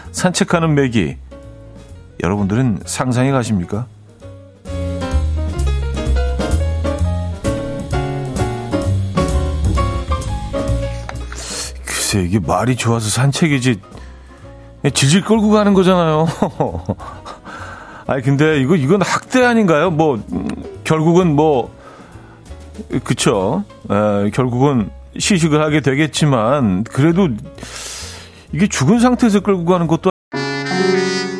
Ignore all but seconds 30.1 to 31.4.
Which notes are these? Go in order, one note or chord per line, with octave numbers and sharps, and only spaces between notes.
C#3 D4
C4
F#3
G3
B3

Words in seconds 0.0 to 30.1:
산책하는 메기 여러분들은 상상이 가십니까? 글쎄 이게 말이 좋아서 산책이지 질질 끌고 가는 거잖아요. 아니 근데 이거 이건 학대 아닌가요? 뭐 음, 결국은 뭐 그쵸? 에, 결국은 시식을 하게 되겠지만 그래도 이게 죽은 상태에서 끌고 가는 것도